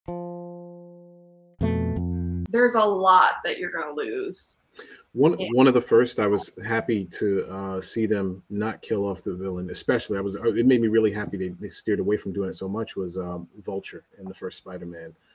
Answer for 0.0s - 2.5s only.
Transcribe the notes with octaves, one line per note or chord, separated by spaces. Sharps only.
F3
F2 B2 A3
F2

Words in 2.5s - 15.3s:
There's a lot that you're gonna lose. one Yeah. one of the first I was happy to uh, see them not kill off the villain. Especially, I was it made me really happy they, they steered away from doing it so much. Was um, Vulture in the first Spider-Man,